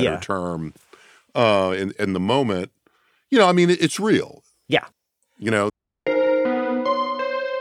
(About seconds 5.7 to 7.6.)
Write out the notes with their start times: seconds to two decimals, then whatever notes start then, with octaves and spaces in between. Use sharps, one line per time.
6.07 D#4 A#4 C5 C7
6.45 B3
6.85 C#5 C6
7.19 C5